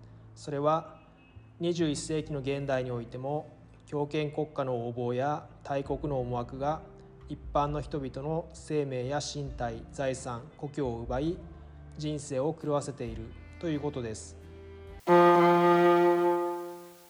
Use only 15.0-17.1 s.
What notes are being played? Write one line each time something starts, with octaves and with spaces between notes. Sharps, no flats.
F3
F3